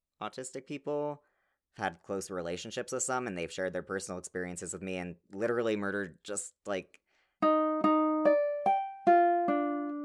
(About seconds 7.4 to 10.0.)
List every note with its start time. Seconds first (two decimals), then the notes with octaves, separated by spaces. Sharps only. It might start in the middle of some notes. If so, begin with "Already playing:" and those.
7.42 D#4
7.84 D#4
8.25 D5
8.66 G5
9.07 F4
9.48 D4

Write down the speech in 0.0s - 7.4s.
autistic people have had close relationships with some and they've shared their personal experiences with me and literally murder just like